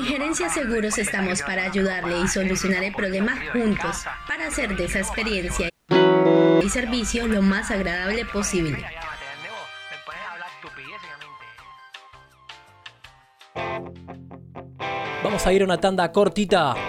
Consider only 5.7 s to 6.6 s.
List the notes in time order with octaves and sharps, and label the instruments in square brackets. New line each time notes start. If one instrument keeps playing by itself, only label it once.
[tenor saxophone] E3 [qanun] F#3 C#4 F#4 B4
[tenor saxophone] E3